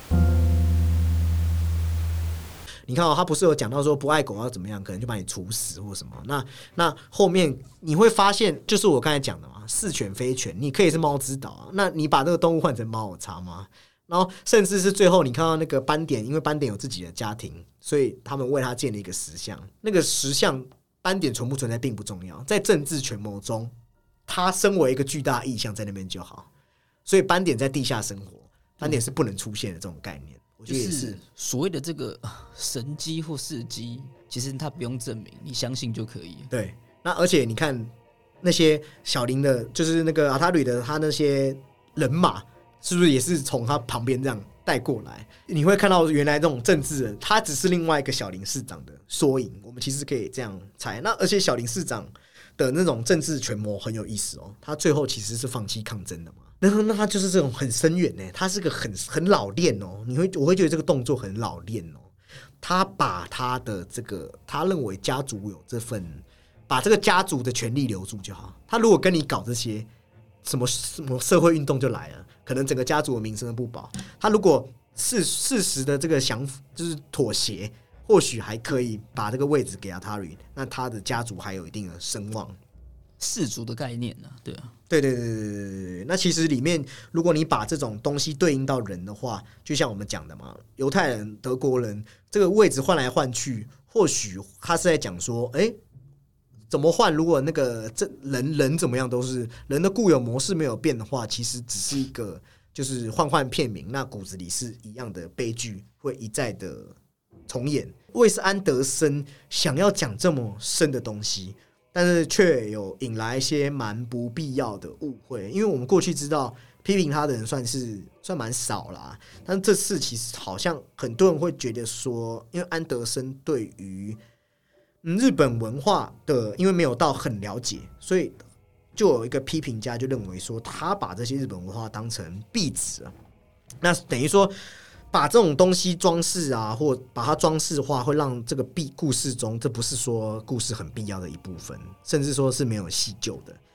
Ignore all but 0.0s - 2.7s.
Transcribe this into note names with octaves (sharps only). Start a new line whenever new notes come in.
E2 F3